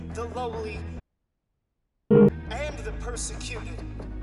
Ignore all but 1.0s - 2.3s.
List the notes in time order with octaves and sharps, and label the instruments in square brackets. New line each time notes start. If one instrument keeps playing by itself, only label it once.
[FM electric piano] D3 G3 G#3 [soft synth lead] A#4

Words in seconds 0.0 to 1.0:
the lowly,